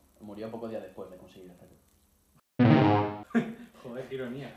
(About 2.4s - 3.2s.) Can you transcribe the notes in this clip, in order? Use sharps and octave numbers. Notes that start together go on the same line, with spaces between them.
B2
A2
D#3
C3
G#2